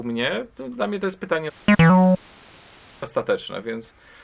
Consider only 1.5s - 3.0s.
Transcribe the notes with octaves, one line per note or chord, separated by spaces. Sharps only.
G#3
E3
F#3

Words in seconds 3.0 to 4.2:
ostateczne, więc